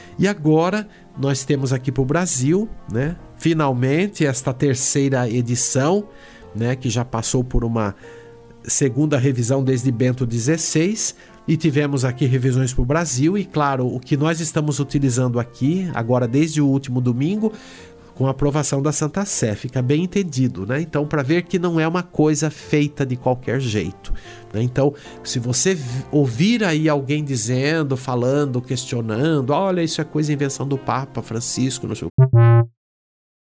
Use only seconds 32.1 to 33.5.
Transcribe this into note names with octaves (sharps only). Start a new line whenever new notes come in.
C3
A#2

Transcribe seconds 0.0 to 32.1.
E agora nós temos aqui para o Brasil, né, finalmente esta terceira edição, né, que já passou por uma segunda revisão desde Bento XVI, e tivemos aqui revisões para o Brasil, e claro, o que nós estamos utilizando aqui, agora desde o último domingo, com a aprovação da Santa Sé, fica bem entendido, né? Então, para ver que não é uma coisa feita de qualquer jeito. Né? Então, se você ouvir aí alguém dizendo, falando, questionando, olha, isso é coisa invenção do Papa Francisco, não,